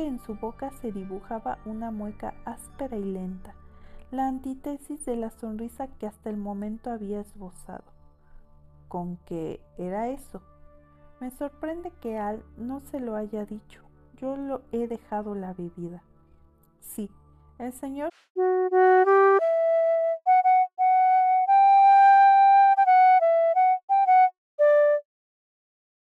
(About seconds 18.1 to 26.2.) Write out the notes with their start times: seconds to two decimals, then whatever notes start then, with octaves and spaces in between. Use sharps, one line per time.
18.36 F#4
18.71 F#4
19.06 G4
19.40 E5
20.26 F#5
20.44 F#5
20.79 F#5
21.47 G5
22.77 G5
22.86 F#5
23.21 E5
23.55 F#5
23.89 G5
24.07 F#5
24.59 D5